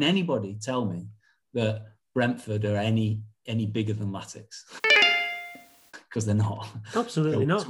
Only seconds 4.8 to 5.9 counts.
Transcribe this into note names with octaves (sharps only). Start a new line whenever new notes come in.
A4
D5
G#4
F5